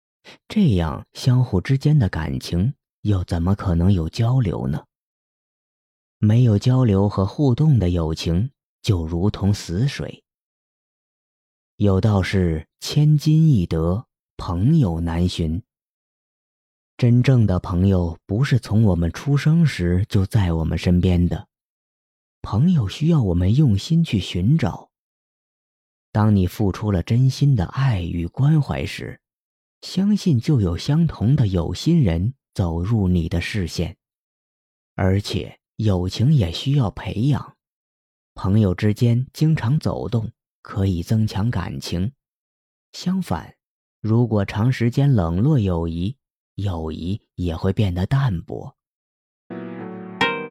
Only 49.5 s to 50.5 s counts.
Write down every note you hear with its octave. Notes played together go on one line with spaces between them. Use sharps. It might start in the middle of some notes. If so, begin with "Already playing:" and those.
Already playing: A#2 F#3 B3 E4
A2 F#3 A3
D#3 G3 B3 A#4 C5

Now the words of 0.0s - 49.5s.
这样，相互之间的感情又怎么可能有交流呢？没有交流和互动的友情，就如同死水。有道是“千金易得，朋友难寻”。真正的朋友不是从我们出生时就在我们身边的，朋友需要我们用心去寻找。当你付出了真心的爱与关怀时，相信就有相同的有心人走入你的视线，而且友情也需要培养。朋友之间经常走动，可以增强感情；相反，如果长时间冷落友谊，友谊也会变得淡薄。